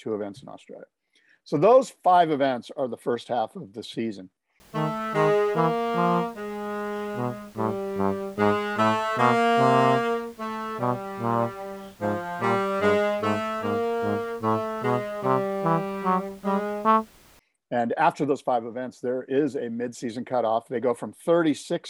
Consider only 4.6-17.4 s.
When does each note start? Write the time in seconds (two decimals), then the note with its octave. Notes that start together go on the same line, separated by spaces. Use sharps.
4.74 D#3 A3
5.15 D#3 G#3
5.55 E3 A#3
5.95 F3
6.36 G#3
7.17 B2
7.57 A2 G3
7.97 G2
8.38 G#2 G#3
8.78 A2 A3
9.18 B2 A#3
9.59 C3
10.39 A3
10.79 B2 G3
11.20 A#2
12.01 G#2 F3
12.41 A#2 G3
12.81 G2 G#3
13.22 G#2 A3
13.63 G#2 A#3
14.03 G#2
14.43 A2 A3
14.83 B2 G#3
15.23 C3 G3
15.64 E3
16.04 F#3
16.45 G3 G#3
16.85 A3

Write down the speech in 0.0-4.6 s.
two events in Australia. So those five events are the first half of the season.